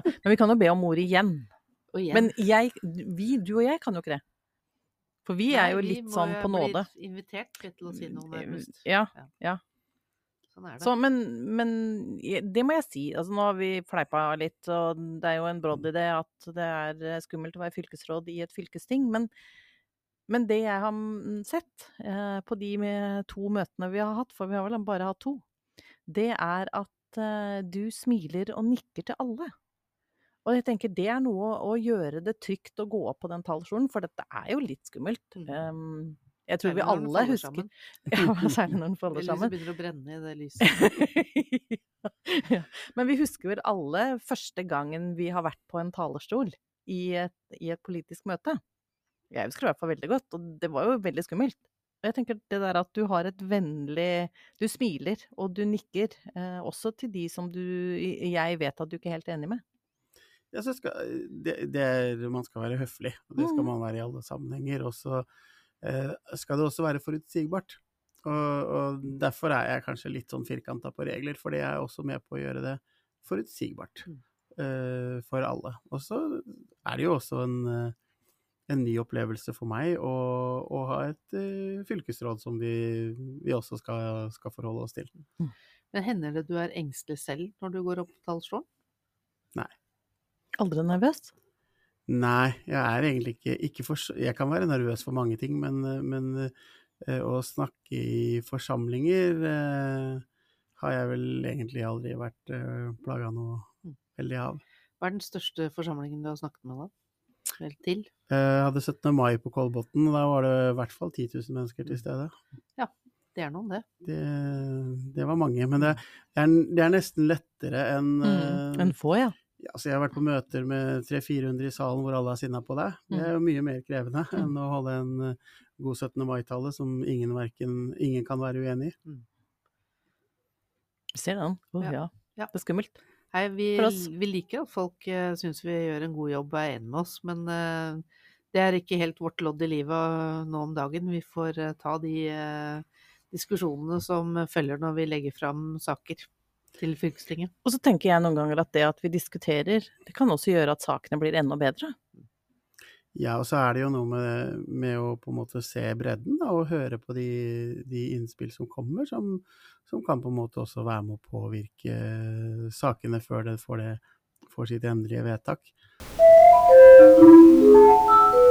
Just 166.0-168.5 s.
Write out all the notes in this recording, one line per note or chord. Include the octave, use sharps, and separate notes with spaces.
E5
F5
B5
C5
D#4
E4
C4
G#4
A5
F#5
E6
B4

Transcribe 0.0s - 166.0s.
Men vi kan jo be om ordet igjen. Igjen. Men jeg, vi, du og jeg kan jo ikke det. For vi er jo litt sånn på nåde. Vi må jo bli invitert til å si noe nærmest. Ja, Sånn er det. så, men, men det må jeg si. Altså, nå har vi fleipa litt, og det er jo en brodd i det at det er skummelt å være fylkesråd i et fylkesting. Men, men det jeg har sett eh, på de med to møtene vi har hatt, for vi har vel bare hatt to, det er at eh, du smiler og nikker til alle. Og jeg tenker det er noe å gjøre det trygt å gå opp på den talerstolen, for dette er jo litt skummelt. Mm. Um, jeg tror vi alle husker. Ja, særlig når den faller sammen. Det lyset begynner å brenne i det lyset. ja. Men vi husker vel alle første gangen vi har vært på en talerstol i et, i et politisk møte. Jeg husker det i hvert fall veldig godt, og det var jo veldig skummelt. Jeg tenker det der at du har et vennlig Du smiler, og du nikker, eh, også til de som du jeg vet at du ikke er helt enig med. Jeg synes skal, det, det er, man skal være høflig, og det skal Mm. man være i alle sammenhenger. Og så eh, skal det også være forutsigbart. Og, og derfor er jeg kanskje litt sånn firkanta på regler, fordi jeg er også med på å gjøre det forutsigbart Mm. eh, for alle. Og så er det jo også en, eh, en ny opplevelse for meg å, ha et uh, fylkesråd som vi, vi også skal, skal forholde oss til. Men hender det du er engstelig selv når du går opp på talerstolen? Aldri nervøs? Nei, jeg er egentlig ikke, ikke for, Jeg kan være nervøs for mange ting, men, men uh, å snakke i forsamlinger uh, har jeg vel egentlig aldri vært plaga noe veldig av. Hva er den største forsamlingen du har snakket med, da? Vel til? Eh, Jeg hadde 17. mai på Kolbotn, da var det i hvert fall 10 000 mennesker til stede. Det er noen, det. Det, det var mange, men det, det, er, det er nesten lettere enn eh, Mm. Enn få, ja. Ja, jeg har vært på møter med 300-400 i salen hvor alle er sinna på deg. Det er jo mye mer krevende enn å holde en eh, god 17. mai-tale som ingen, verken, ingen kan være uenig i. Ser den. Å Ja. ja. Ja. Det er skummelt. Hei, vi, vi liker at folk uh, syns vi gjør en god jobb og er enig med oss, men eh, det er ikke helt vårt lodd i livet nå om dagen. Vi får eh, ta de eh, diskusjonene som følger når vi legger fram saker til fylkestinget. Og så tenker jeg noen ganger at det at vi diskuterer, det kan også gjøre at sakene blir enda bedre. Ja, og så er det jo noe med, med å på en måte se bredden da, og høre på de, de innspill som kommer, som, som kan på en måte også være med å påvirke sakene før det får, det får sitt endelige vedtak.